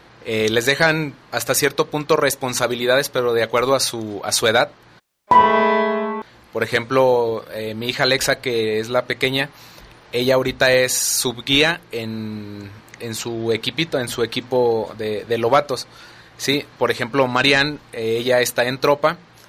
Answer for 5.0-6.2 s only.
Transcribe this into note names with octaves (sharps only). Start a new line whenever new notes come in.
G#3 A3 B5